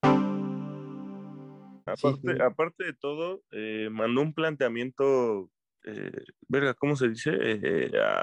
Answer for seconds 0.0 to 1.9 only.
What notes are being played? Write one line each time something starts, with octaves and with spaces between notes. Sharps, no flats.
D3 G3 C4 D4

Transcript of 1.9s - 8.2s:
aparte, de todo, eh, mandó un planteamiento, eh, verga, ¿cómo se dice?